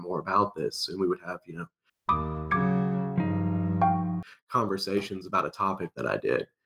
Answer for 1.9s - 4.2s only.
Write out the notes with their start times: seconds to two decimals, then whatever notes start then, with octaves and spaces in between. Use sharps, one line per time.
2.09 D#2 B5 D6 D#6
2.51 C#3 F#3 D6 G#6 C#7
3.18 G2 F3 D#4
3.82 F5 G5 C#6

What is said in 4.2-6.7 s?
conversations about a topic that i did